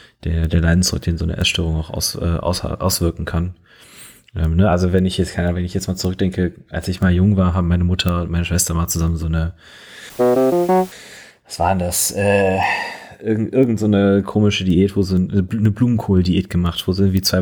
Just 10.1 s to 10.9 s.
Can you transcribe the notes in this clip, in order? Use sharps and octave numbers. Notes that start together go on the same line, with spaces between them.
B2
C3
F3
F#3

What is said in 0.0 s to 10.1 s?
der, der Leidensdruck, den so eine Essstörung auch aus, äh, aus, auswirken kann. Ähm, ne? Also wenn ich jetzt, keine, wenn ich jetzt mal zurückdenke, als ich mal jung war, haben meine Mutter und meine Schwester mal zusammen so eine